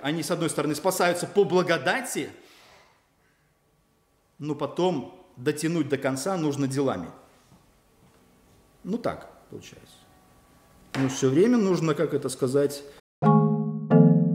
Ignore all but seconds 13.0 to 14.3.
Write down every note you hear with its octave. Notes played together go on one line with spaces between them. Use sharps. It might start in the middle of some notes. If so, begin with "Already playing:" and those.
D#3 G#3 A3 G#4 G#5 C#6
D#3 F3 A3 B3 A4 D#5